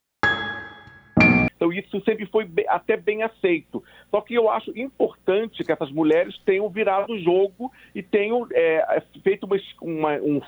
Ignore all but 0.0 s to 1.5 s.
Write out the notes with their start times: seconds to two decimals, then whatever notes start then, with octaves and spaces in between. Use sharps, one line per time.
0.23 G#6
1.17 B1 D7